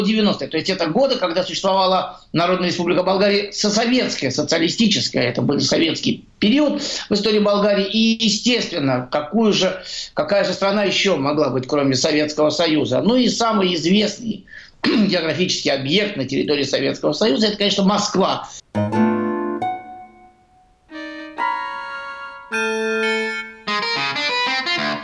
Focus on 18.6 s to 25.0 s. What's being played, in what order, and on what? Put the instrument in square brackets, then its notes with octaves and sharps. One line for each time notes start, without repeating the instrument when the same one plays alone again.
[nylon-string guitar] G#2 D#5
A3 B3 D4 F4 A5
F#5
[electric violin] D#4 D5
[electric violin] C#5 F6 [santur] A#5 B5
[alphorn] A3 [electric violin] A5 [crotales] F6 G6 D#7
[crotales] A6 C#7 G7
[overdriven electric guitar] G#3
A#4
C#3
D4
B4
C4
F4
D2